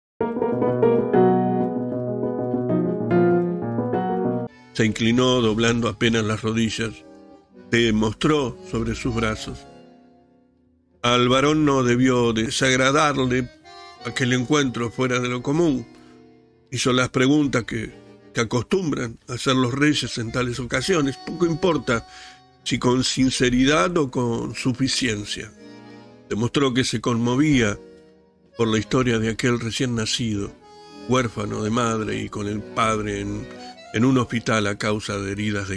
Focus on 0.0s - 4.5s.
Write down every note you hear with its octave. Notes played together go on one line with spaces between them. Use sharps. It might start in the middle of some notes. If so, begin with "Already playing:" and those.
G#3 A#3 A#4
B3
A#3 A#4
B2
B3 B4
B2
G#3 A#3 A#4
B3
B2 F#3 F#4
B2
G#3
B3
B2
B2
G#3
B3
B2
B2
F3 D#4
G#3
A#2
F3 F4
B3
F3
G#3
A#2
B3
F#3 F#4
A#3
B2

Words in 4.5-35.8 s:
se inclinó doblando apenas las rodillas, te mostró sobre sus brazos. Al varón no debió desagradarle aquel encuentro fuera de lo común. Hizo las preguntas que que acostumbran a ser los reyes en tales ocasiones, poco importa si con sinceridad o con suficiencia. Demostró que se conmovía por la historia de aquel recién nacido, huérfano de madre y con el padre en, un hospital a causa de heridas de